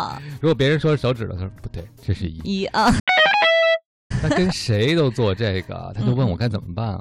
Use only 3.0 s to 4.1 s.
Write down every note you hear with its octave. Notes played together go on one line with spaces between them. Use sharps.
F#5
D#5
G5
G#5
E5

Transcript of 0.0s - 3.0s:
如果别人说手指头，他说不对，这是一一啊。